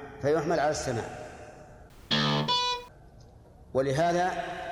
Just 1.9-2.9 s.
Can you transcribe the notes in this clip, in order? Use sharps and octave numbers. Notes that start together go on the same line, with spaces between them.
D2
B4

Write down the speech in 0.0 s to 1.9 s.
فيحمل على السماع